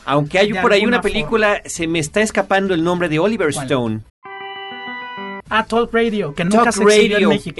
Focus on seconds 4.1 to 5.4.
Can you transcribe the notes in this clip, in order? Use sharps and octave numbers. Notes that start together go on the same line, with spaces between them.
G4 B5
G4
G4
B3
B3
B4
G3